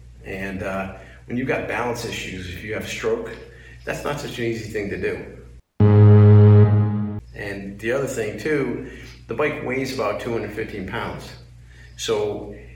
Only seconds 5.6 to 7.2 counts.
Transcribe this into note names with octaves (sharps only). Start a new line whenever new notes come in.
G#2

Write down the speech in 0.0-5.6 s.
And uh, when you've got balance issues, if you have stroke, that's not such an easy thing to do.